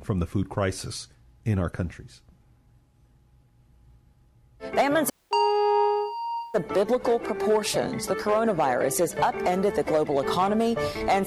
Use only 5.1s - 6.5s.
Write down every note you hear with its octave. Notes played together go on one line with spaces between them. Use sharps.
G#4 A#5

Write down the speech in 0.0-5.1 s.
from the food crisis in our countries. Famines